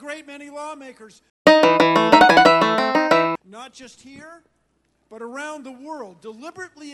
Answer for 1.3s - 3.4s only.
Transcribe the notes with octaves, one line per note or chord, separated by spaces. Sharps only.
D#4 D#5
E3
E3
A3
D#4 E5
F#5
E3 G#5
F#5
E3 E5
A3
C4
D#4
E3 E5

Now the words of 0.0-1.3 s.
great many lawmakers,